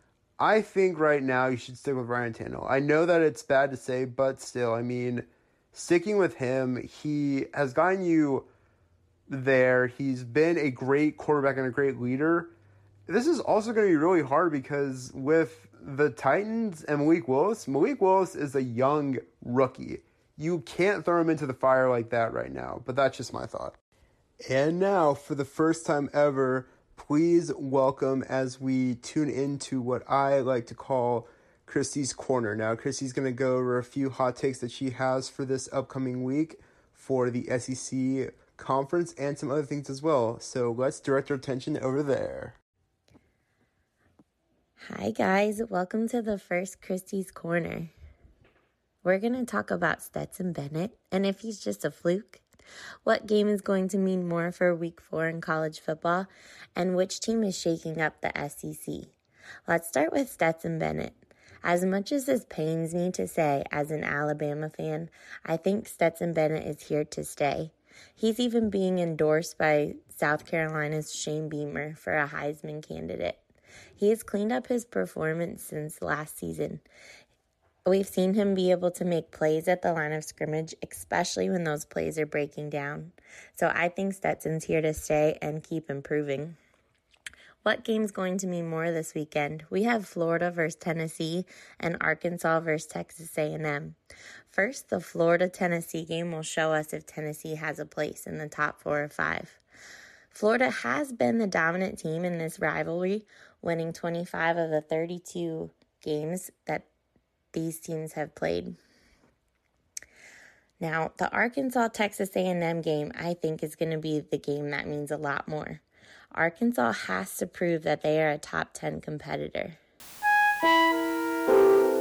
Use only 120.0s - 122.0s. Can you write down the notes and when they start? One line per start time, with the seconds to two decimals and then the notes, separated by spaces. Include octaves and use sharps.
120.24 G#5
120.63 E4 E5 B5
120.94 A#4
121.48 C4 G4 A4 B4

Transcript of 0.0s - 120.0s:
I think right now you should stick with Ryan Tannehill. I know that it's bad to say, but still, I mean, sticking with him, he has gotten you there. He's been a great quarterback and a great leader. This is also going to be really hard because with the Titans and Malik Willis, Malik Willis is a young rookie. You can't throw him into the fire like that right now, but that's just my thought. And now, for the first time ever, please welcome as we tune into what I like to call Christy's Corner. Now, Christy's going to go over a few hot takes that she has for this upcoming week for the SEC conference and some other things as well. So let's direct our attention over there. Hi, guys. Welcome to the first Christie's Corner. We're going to talk about Stetson Bennett and if he's just a fluke, what game is going to mean more for week four in college football, and which team is shaking up the SEC. Let's start with Stetson Bennett. As much as this pains me to say as an Alabama fan, I think Stetson Bennett is here to stay. He's even being endorsed by South Carolina's Shane Beamer for a Heisman candidate. He has cleaned up his performance since last season. We've seen him be able to make plays at the line of scrimmage, especially when those plays are breaking down. So I think Stetson's here to stay and keep improving. What game's going to mean more this weekend? We have Florida versus Tennessee and Arkansas versus Texas A&M. First, the Florida-Tennessee game will show us if Tennessee has a place in the top 4 or 5. Florida has been the dominant team in this rivalry, winning 25 of the 32 games that these teams have played. Now, the Arkansas Texas A&M game I think is going to be the game that means a lot more. Arkansas has to prove that they are a top 10 competitor.